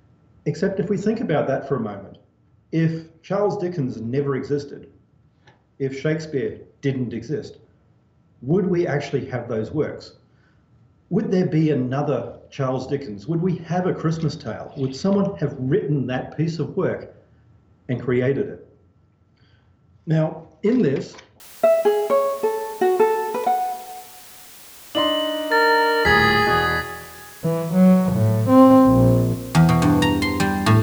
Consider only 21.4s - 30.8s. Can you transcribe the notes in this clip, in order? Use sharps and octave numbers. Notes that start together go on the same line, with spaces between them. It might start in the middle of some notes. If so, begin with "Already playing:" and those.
E5
G#4
C#5
A4
F#4
A4
B4
F#5
D4 D#4 C6 F#7
A#4 A6
D#1 A2 G#4 D#6 G#6 B6
E2 B2
E3
F#3
A2
C4
A#1
E2
B2
G2
A#5
C6
G3
A2